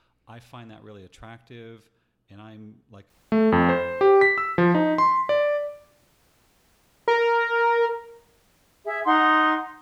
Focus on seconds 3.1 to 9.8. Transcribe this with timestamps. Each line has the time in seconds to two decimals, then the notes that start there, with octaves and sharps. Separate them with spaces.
3.32 A3
3.52 F2
3.69 C5
4.01 G4
4.21 B6
4.38 E6
4.58 F3
4.75 D#4
4.98 C6
5.29 D5
7.08 A#4
8.85 G#4 E5
9.05 D#4 F#5 C6